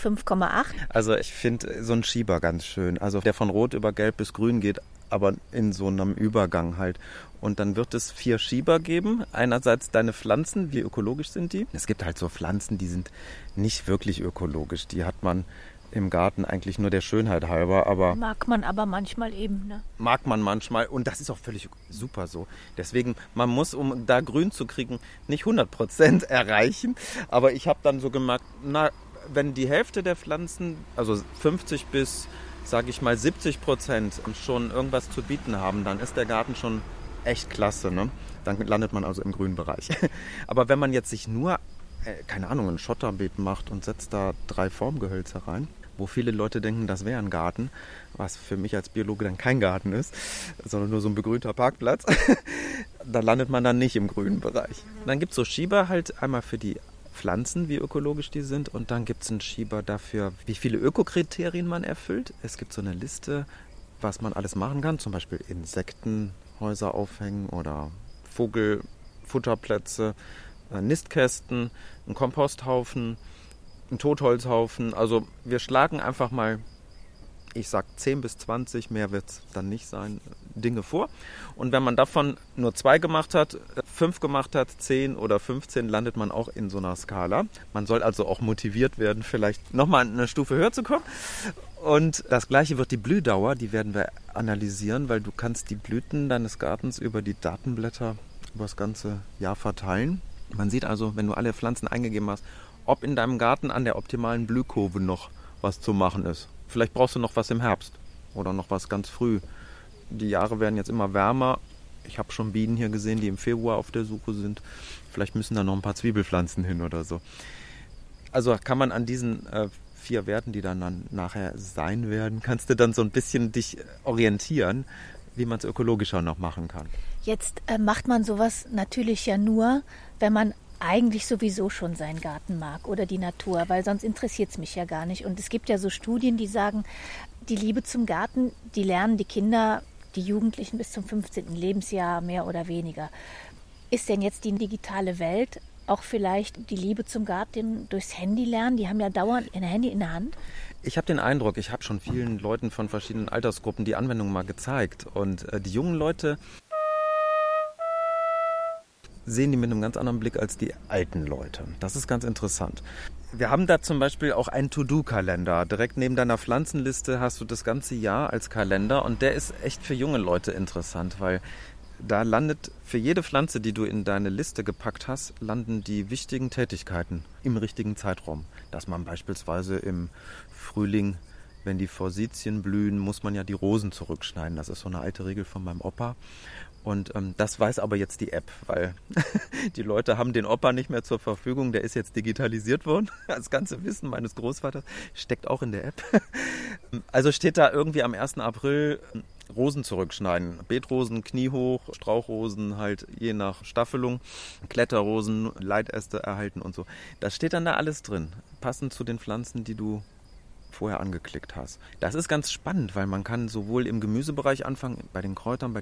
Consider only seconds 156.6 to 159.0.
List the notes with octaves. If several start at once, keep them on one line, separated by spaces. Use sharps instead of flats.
D#5
E5